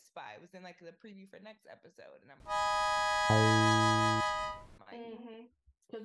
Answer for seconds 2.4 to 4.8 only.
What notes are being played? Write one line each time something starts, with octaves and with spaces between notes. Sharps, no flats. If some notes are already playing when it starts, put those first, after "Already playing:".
D#5 G#5 B5
A2